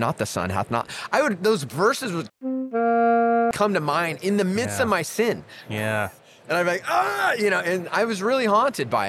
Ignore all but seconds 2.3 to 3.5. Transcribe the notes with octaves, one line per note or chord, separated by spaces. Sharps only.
C4
A#3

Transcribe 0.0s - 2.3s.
not the Son hath not." I would those verses would